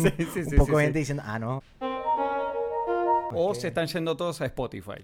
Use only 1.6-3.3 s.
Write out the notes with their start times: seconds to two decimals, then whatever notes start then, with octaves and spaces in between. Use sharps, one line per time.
1.82 C4 A#4
1.99 D#5
2.04 A#5
2.16 C#4 A#4
2.34 D#5 A#5
2.52 A#4
2.69 D#5 A#5
2.87 F4 A#4
3.04 D#5 A#5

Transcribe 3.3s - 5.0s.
o que- se están yendo todos a Spotify.